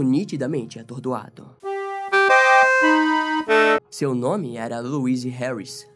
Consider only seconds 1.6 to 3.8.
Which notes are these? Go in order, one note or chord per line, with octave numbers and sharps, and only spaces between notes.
G4
G4
C5 D#5 G5 D6
D#4 B5
A3 D4 A4 D#5